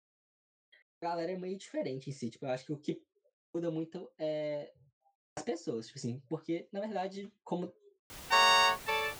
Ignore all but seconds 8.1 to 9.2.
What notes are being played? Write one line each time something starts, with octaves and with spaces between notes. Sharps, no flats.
A3 G4 C#5 F#5 A#5
A4 C#5 D5 A5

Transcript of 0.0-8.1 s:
a galera é meio diferente em si. Tipo, eu acho que o que muda muito é as pessoas, tipo assim, porque, na verdade, como